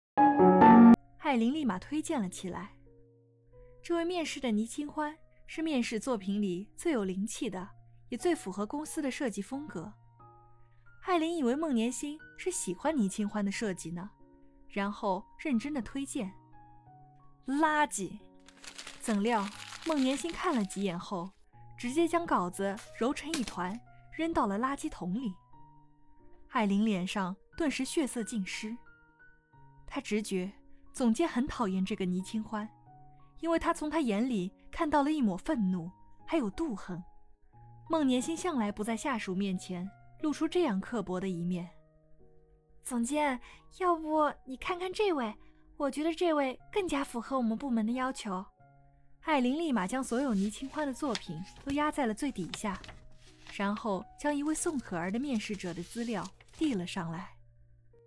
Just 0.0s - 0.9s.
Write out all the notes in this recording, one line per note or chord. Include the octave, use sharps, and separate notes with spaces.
D4 G#5
F#3
A#3 A5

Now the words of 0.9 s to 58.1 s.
艾琳立马推荐了起来。这位面试的倪清欢是面试作品里最有灵气的，也最符合公司的设计风格。艾琳以为孟年心是喜欢倪清欢的设计呢，然后认真的推荐。垃圾！怎料孟年心看了几眼后，直接将稿子揉成一团，扔到了垃圾桶里。艾琳脸上顿时血色尽失，她直觉总监很讨厌这个倪清欢，因为他从他眼里看到了一抹愤怒，还有妒恨。孟年心向来不在下属面前露出这样刻薄的一面。总监，要不你看看这位？我觉得这位更加符合我们部门的要求。艾琳立马将所有倪清欢的作品都压在了最底下，然后将一位宋可儿的面试者的资料递了上来。